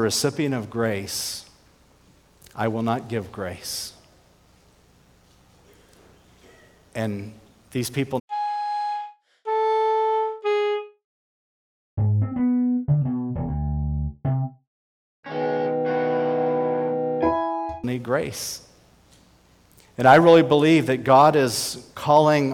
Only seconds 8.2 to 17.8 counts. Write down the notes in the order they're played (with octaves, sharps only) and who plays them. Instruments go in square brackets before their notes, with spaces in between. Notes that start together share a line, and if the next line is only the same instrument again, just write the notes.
[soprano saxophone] G#5
A4
G#4
[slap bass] G#2
C4
B3
D3
B2
E1
D2
C3
[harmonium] B2 D#3 [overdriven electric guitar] G#3 C#4
[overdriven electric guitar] A2 F#4
[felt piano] E4 [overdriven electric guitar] G#5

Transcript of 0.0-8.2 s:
recipient of grace, I will not give grace. And these people